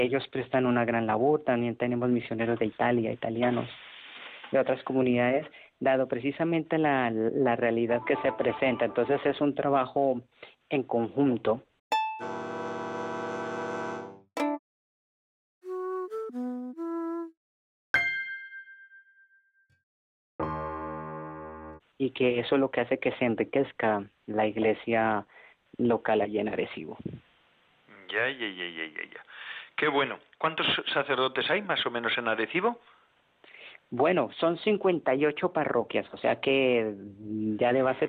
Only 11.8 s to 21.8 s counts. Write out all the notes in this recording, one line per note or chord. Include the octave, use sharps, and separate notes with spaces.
A5
G2 A#2 E3
D4 E4
F#4
A4
B3
E4
G6 C7
D#2 C6